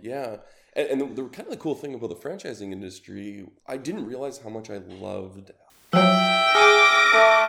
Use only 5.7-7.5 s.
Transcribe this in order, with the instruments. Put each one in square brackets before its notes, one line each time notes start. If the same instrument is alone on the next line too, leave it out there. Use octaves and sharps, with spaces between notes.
[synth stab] F3 F#3 [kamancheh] E5 G5 [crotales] E6
[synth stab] G#4 G#5 [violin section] D6 A#6 [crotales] F6 D#7
[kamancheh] A3